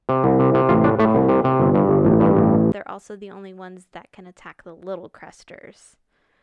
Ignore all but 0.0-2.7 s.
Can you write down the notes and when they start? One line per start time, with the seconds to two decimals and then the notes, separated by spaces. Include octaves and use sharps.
0.09 C3
0.24 C2
0.39 C3
0.54 C3
0.69 A1 F4
0.84 A2 D4
0.99 A2 A3
1.15 C2
1.29 C3
1.44 C3
1.60 G1
1.75 G2
1.89 G1
2.05 A1
2.20 G2
2.35 A1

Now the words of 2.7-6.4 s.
they're also the only ones that can attack the little cresters.